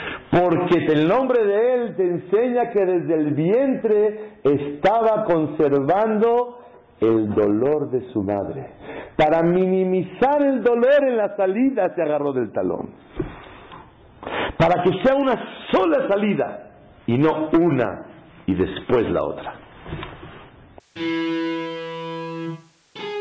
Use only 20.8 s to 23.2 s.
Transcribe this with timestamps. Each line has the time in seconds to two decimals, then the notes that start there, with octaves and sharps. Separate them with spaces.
20.96 E3
22.96 G#4 A4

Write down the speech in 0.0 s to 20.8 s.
Porque el nombre de él te enseña que desde el vientre estaba conservando el dolor de su madre. Para minimizar el dolor en la salida se agarró del talón. Para que sea una sola salida y no una y después la otra.